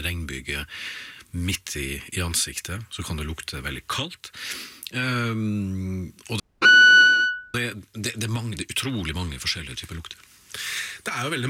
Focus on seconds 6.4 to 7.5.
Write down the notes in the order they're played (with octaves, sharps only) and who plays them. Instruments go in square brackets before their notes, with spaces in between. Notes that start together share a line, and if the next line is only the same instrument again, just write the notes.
[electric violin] F#6